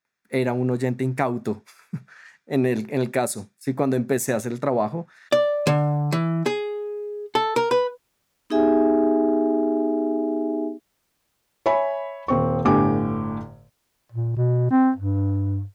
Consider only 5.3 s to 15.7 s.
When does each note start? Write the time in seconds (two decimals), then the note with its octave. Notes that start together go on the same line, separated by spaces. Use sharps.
5.32 D5
5.67 D3
6.12 E3
6.46 G#4
7.35 A4
7.56 A#4
7.71 B4
8.50 B3 D#4 G4 G#4 E5 G#5
11.66 C#5 E5 G#5 B5
12.28 D#1 C4 C#6
12.65 G1 A2 D3 G4 G#5 D6
14.12 A#2
14.37 B2
14.71 C4
14.96 G2